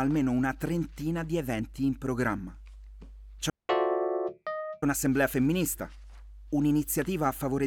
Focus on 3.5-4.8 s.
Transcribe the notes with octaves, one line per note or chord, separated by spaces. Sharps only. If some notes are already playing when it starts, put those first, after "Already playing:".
F4 F#4 A4 C5 D5 E5
D#5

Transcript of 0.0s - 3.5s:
almeno una trentina di eventi in programma. C'è